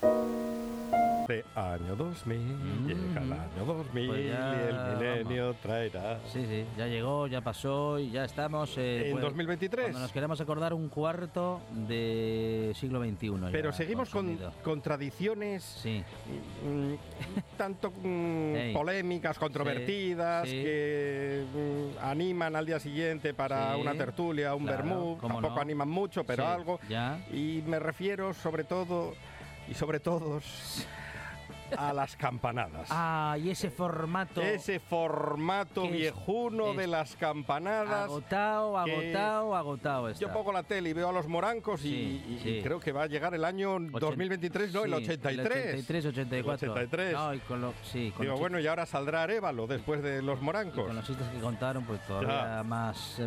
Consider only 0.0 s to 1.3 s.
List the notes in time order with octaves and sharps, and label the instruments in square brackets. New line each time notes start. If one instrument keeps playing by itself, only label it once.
[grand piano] A#3 D#4 F#4 B4 [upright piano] D#5
[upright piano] F5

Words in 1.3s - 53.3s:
de Año 2000, Mm. llega el año 2000 Pues ya, y el milenio traerá. Sí, sí, ya llegó, ya pasó y ya estamos. eh, En pues, 2023. Cuando nos queremos acordar un cuarto de siglo XXI. Pero seguimos con, consumido. con tradiciones Sí, mm, tanto mm, Ey. polémicas, controvertidas, que mm, animan al día siguiente para Sí, una tertulia, un claro, vermú. Tampoco no. animan mucho, pero Sí, algo. Ya. Y me refiero sobre todo, y sobre todos, a las campanadas. Ah, y ese formato. Ese formato viejuno es de las campanadas. Agotado, agotado, agotado está. Yo pongo la tele y veo a los morancos y- Sí, y, y sí. creo que va a llegar el año 2023, no, el Sí, 83. El 83, 84. El 83. No, y con lo, sí, con Digo, los bueno, y ahora saldrá Arevalo después de los Y morancos. con los chistes que contaron, pues todavía Ya. más,